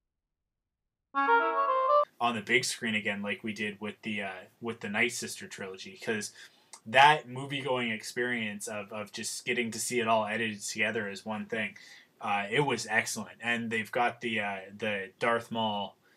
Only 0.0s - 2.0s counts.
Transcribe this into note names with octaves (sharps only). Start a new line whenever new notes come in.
C#4
A#4
E4
C#5
C5
D5